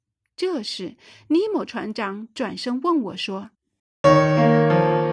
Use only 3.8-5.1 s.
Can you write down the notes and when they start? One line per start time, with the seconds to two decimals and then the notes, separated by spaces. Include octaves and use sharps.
4.04 D#3 C#5
4.37 A#3
4.70 F3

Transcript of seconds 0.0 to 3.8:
这时，尼莫船长转身问我说